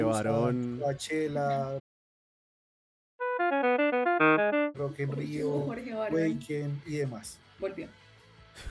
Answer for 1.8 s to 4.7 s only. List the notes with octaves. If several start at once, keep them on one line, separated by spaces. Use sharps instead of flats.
B4
F4
C#4
B3
D4
B3
F4
D#3
G#3
D4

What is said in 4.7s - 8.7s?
Rock en Río, Waken y demás. Volvió.